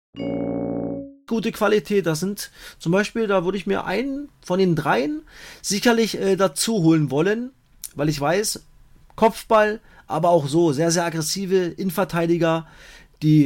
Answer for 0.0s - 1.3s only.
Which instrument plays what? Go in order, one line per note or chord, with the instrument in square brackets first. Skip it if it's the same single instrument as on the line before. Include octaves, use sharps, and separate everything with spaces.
[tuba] A#1 [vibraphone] C#4 C#5